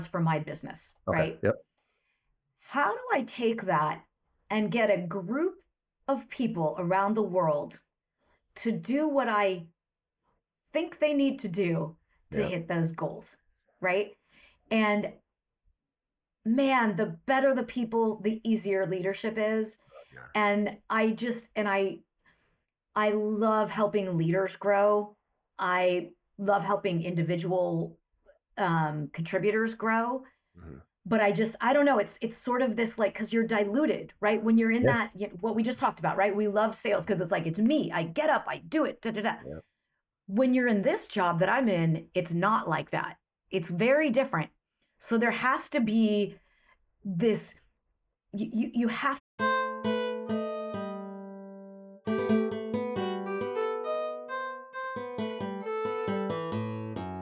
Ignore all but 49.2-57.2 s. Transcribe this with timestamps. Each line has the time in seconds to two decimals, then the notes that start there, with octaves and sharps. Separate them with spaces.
49.39 A3 C5
49.84 A3 B4
50.29 A3 D#5
50.74 G3
52.07 A3 G4
52.18 B3
52.29 A3
52.51 A3
52.74 B3
52.96 G3 F#4
53.26 G4
53.41 B3
53.55 A4
53.85 D#5
54.29 C5
54.74 C5
54.96 B3
55.18 A3 B4
55.40 G3
55.63 A4
55.85 B3
56.08 G3
56.30 E3
56.52 A2
56.96 F#2